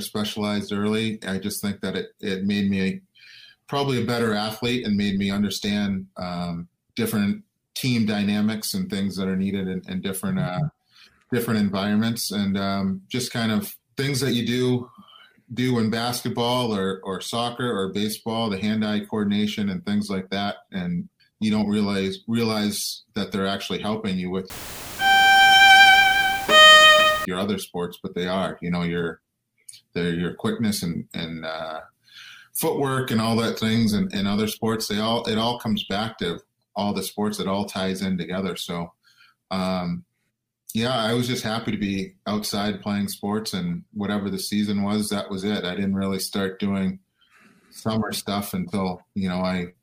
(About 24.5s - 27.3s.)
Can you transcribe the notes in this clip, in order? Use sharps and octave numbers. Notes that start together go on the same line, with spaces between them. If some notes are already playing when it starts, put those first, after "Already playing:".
G5
D#5